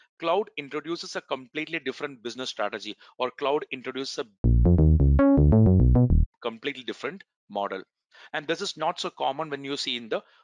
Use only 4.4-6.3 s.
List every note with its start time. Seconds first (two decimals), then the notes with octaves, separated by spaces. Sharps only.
4.44 A#1
4.65 F2
4.78 D#2
5.00 C#2
5.19 C#4
5.38 D2
5.52 A2
5.66 F#2
5.80 B1
5.95 B2
6.10 D#1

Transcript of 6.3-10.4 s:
completely different model. And this is not so common when you see in the